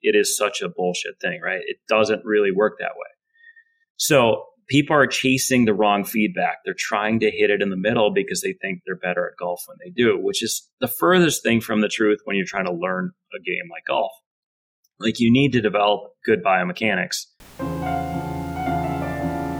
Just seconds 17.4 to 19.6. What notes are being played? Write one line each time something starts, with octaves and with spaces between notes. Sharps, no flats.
E2 C#3 F3 C5
F#5
F5
E2 C#3 F3
F#5
E2 C#3 F3 F5
E5
D5
E2 C#3 F3